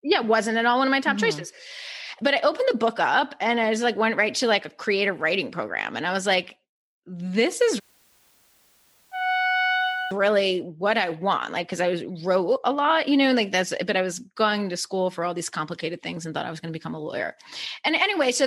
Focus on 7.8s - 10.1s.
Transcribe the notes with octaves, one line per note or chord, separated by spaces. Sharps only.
F#5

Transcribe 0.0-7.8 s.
yeah, wasn't at all one of my top Mhm. choices. But I opened the book up and I was like, went right to like a creative writing program. And I was like, this is